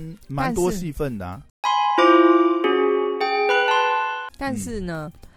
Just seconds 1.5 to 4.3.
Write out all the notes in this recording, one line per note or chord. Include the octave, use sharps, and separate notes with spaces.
G#5 B5 C6
E4 F4 C5 D6
C#4 F#4 G#4
G#4 G5
B4 B5 F#6
A5 C6